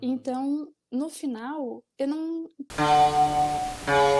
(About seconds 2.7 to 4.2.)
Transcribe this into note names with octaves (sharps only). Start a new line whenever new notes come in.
D3
C#3